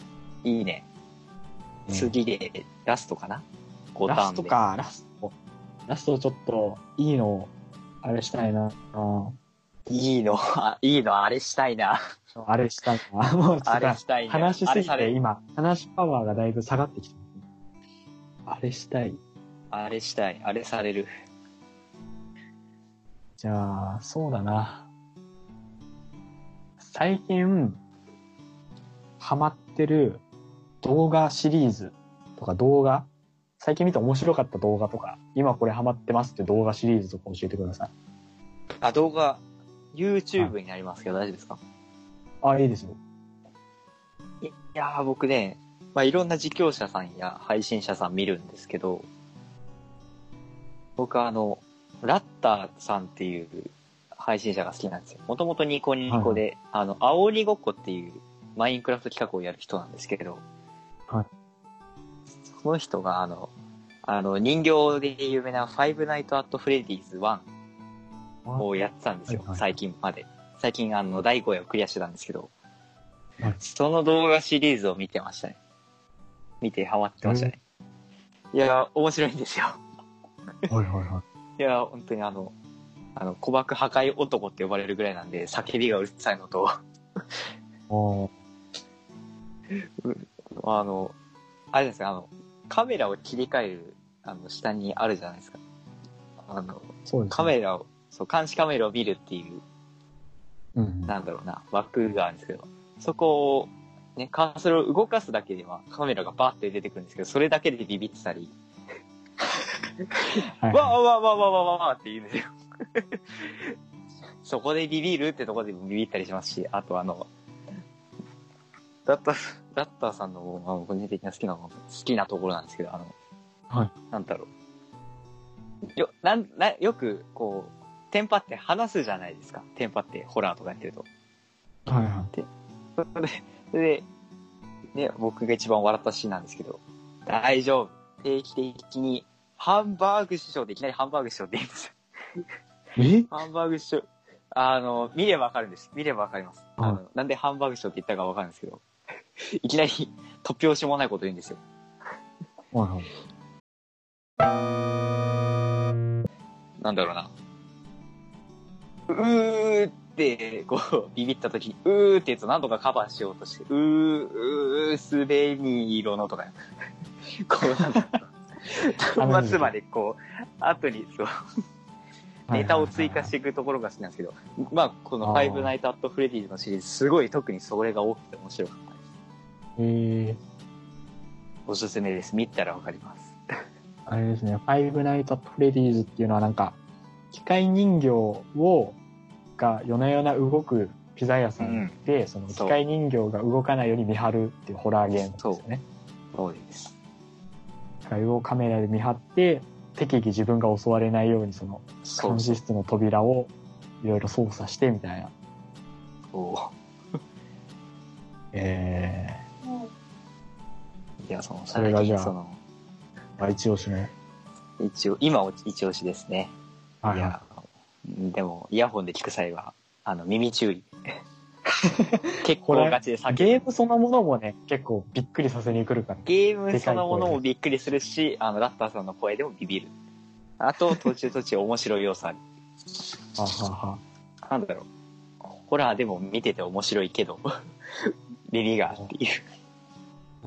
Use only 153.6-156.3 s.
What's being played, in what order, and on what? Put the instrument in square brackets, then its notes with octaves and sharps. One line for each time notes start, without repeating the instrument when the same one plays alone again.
[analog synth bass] A#2 [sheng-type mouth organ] B3 D#5 D6 [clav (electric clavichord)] E5 G5